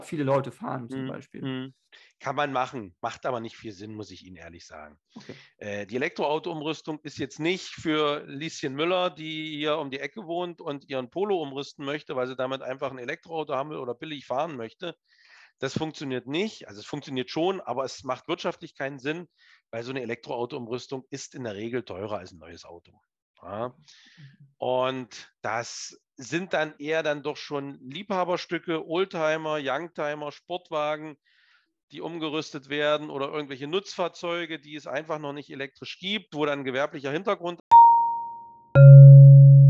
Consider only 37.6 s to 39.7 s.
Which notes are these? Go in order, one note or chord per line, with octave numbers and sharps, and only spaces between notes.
A#5
C#3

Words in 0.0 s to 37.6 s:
viele Leute fahren zum mm, Beispiel. Mm, kann man machen, macht aber nicht viel Sinn, muss ich Ihnen ehrlich sagen. Okay. Äh, die Elektroauto-Umrüstung ist jetzt nicht für Lieschen Müller, die hier um die Ecke wohnt und ihren Polo umrüsten möchte, weil sie damit einfach ein Elektroauto haben will oder billig fahren möchte. Das funktioniert nicht. Also es funktioniert schon, aber es macht wirtschaftlich keinen Sinn, weil so eine Elektroauto-Umrüstung ist in der Regel teurer als ein neues Auto. Ja. Und das sind dann eher dann doch schon Liebhaberstücke, Oldtimer, Youngtimer, Sportwagen, die umgerüstet werden oder irgendwelche Nutzfahrzeuge, die es einfach noch nicht elektrisch gibt, wo dann ein gewerblicher Hintergrund